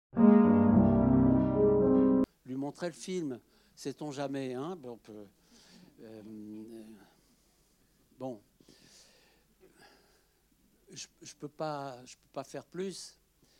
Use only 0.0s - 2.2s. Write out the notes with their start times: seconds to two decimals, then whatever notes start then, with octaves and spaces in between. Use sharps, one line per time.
0.17 G#3 A#3
0.44 G2
0.71 C2 G3
0.99 C3
1.26 D#4
1.54 G#3
1.81 G3 C4